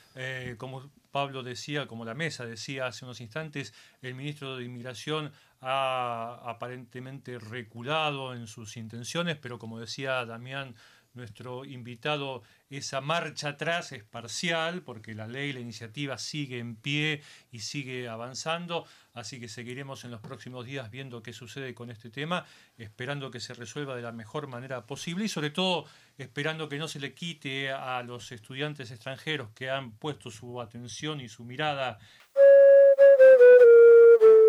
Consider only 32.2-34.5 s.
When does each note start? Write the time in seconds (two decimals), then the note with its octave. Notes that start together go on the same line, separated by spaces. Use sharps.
32.37 C#5
32.98 C#5
33.18 C5
33.39 B4
33.59 B4
33.63 A#4
34.21 A4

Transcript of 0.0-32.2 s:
Eh, como Pablo decía, como la mesa decía hace unos instantes, el ministro de Inmigración ha aparentemente reculado en sus intenciones, pero como decía Damián, nuestro invitado, esa marcha atrás es parcial, porque la ley, la iniciativa sigue en pie y sigue avanzando, así que seguiremos en los próximos días viendo qué sucede con este tema, esperando que se resuelva de la mejor manera posible y sobre todo esperando que no se le quite a los estudiantes extranjeros que han puesto su atención y su mirada